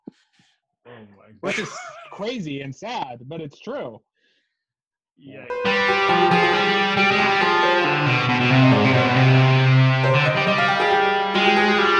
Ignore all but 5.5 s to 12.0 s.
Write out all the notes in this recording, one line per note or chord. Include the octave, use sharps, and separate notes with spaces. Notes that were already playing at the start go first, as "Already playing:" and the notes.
Already playing: B4 C5
G3 B4
G4
F3 G4
G4
F3 G#4
G#4
G3
G3 G4
G#3
F3 G4
G3
F3 G#4
C5
D3
B2
B2
B2
C3
D#5
G#2 D5
C3
B2 C5
C3
C5
D3
D#5
G3
G3 D#5
F5
G5
G#4
G4
G#3 F4
G4
G#4
G4
G3 F4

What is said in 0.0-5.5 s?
my god. Which is crazy and sad, but it's true. Yeah.